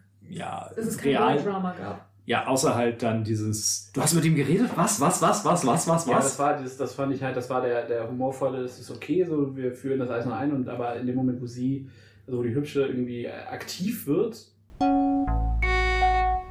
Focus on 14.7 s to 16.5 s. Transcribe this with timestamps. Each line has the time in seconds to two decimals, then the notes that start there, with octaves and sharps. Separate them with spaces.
14.81 C#4 F#5
15.27 A1
15.62 F#4 C#7
16.02 F#5